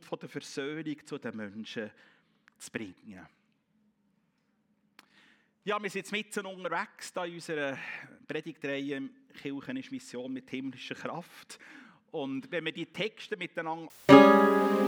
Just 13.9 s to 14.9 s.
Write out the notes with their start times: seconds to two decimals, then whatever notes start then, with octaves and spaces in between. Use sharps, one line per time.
14.09 G3 G#3 C#4 G#4
14.56 C4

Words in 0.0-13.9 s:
von der Versöhnung zu den Menschen zu bringen. Ja, wir sind jetzt mitten unterwegs da in unserer Predigtreihe «Kirchen ist Mission mit himmlischer Kraft». Und wenn wir die Texte miteinander